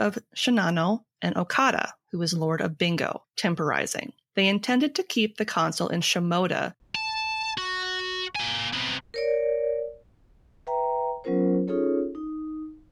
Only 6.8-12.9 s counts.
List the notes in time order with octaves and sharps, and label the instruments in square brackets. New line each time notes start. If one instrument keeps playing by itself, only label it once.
[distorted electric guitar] A5
F#4
A#3 G#5
C3 B3
[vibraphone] A#4 C#5 D5
B4 E5 G5 A#5
F#3 B3 C#4 F4 A#4 C5
C#4 D#4 F4 G#4 A4 C#5
D#4